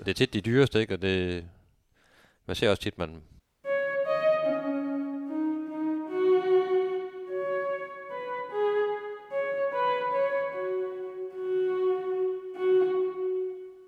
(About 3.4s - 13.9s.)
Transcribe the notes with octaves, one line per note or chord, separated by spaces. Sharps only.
C#5
D#5
C#4
D#4
D#4
F#4
C#5
B4
G#4
C#5
B4
C#5
F#4
F#4
F#4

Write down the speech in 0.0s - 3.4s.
det er tit de dyreste, ikke? Og det, man ser også tit, man,